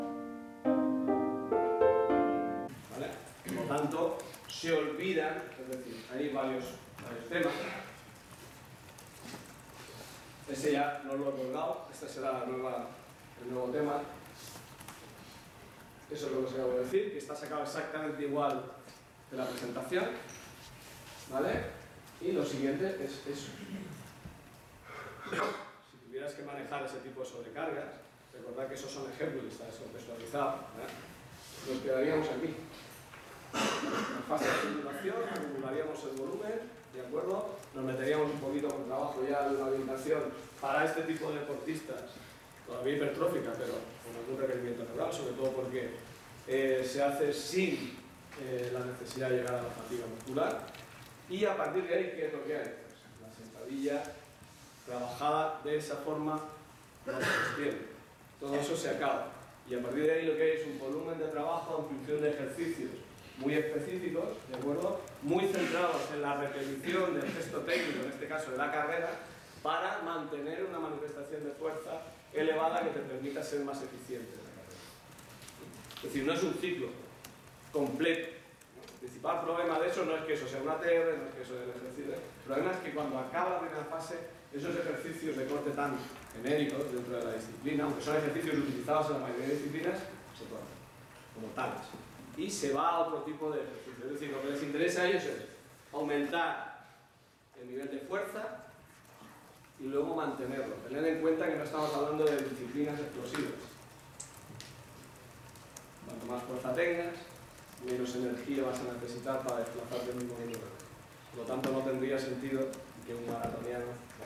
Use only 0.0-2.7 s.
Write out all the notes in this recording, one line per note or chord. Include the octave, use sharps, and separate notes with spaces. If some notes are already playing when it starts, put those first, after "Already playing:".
Already playing: A#3 D4
C4 D#4
D#4 G4
F4 A4
A4 C5
D4 F4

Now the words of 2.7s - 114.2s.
¿vale? Por lo tanto, se olvidan, es decir, hay varios, temas ese ya no lo he colgado, este será la nueva, el nuevo tema. Eso es lo que os acabo de decir, que está sacado exactamente igual de la presentación. ¿Vale? Y lo siguiente es eso. Si tuvieras que manejar ese tipo de sobrecargas, recordad que esos son ejemplos, está eso personalizado. ¿eh? Nos quedaríamos aquí. fase de duración, acumularíamos el volumen, ¿de acuerdo? Nos meteríamos un poquito con trabajo ya de una orientación para este tipo de deportistas, todavía hipertrófica, pero con algún requerimiento neural, sobre todo porque eh, se hace sin eh, la necesidad de llegar a la fatiga muscular. Y a partir de ahí, ¿qué es lo que hay? Pues la sentadilla trabajada de esa forma no se. Todo eso se acaba. Y a partir de ahí lo que hay es un volumen de trabajo en función de ejercicios muy específicos, ¿de acuerdo? Muy centrados en la repetición del gesto técnico, en este caso de la carrera, para mantener una manifestación de fuerza elevada que te permita ser más eficiente en la carrera. Es decir, no es un ciclo completo. El principal problema de eso no es que eso sea una TR, no es que eso sea el ejercicio. El problema es que cuando acaba la primera fase, esos ejercicios de corte tan genéricos dentro de la disciplina, aunque son ejercicios utilizados en la mayoría de disciplinas, se cortan como tales. Y se va a otro tipo de ejercicio. Es decir, lo que les interesa a ellos es aumentar el nivel de fuerza y luego mantenerlo. Tener en cuenta que no estamos hablando de disciplinas explosivas. Cuanto más fuerza tengas, menos energía vas a necesitar para desplazarte en un movimiento. Por lo tanto, no tendría sentido que un maratoniano